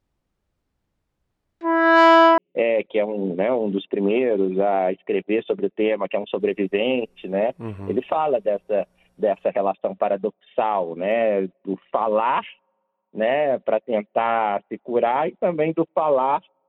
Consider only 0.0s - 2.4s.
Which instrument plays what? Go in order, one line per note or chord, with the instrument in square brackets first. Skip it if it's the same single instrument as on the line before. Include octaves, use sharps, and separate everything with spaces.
[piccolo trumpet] E4